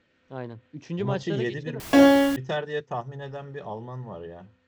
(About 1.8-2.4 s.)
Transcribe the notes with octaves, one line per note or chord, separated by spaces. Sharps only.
C#4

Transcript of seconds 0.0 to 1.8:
Aynen. Üçüncü Bu maçı maçlara 7-1 geçelim.